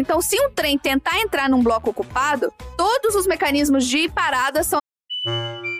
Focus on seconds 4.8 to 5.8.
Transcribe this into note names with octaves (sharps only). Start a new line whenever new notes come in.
F#7
A#2
D7